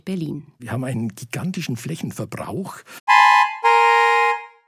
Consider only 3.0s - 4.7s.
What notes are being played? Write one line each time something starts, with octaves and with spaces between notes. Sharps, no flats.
G#5 A5 B5 C6
A#4 G#5 A#5 C6